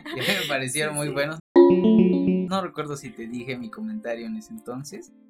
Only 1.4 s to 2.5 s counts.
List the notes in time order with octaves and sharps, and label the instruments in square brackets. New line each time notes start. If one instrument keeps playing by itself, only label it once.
[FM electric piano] C#4 [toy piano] F4
[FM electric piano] F#3
A3
F#3
C#4
F#3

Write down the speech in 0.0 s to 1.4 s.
me parecieron muy buenos.